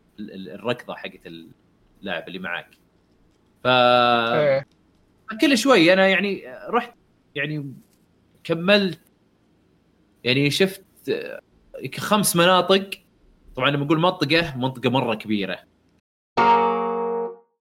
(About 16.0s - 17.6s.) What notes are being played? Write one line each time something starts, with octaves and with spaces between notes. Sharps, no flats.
F#3 A#3 F#4 G#4 A#4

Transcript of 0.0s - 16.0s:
ال- ال- الركضة حقت اللاعب اللي معك. ف إيه. كل شوي أنا يعني رحت يعني كملت. يعني شفت خمس مناطق. طبعا لما أقول منطقة منطقة مرة كبيرة.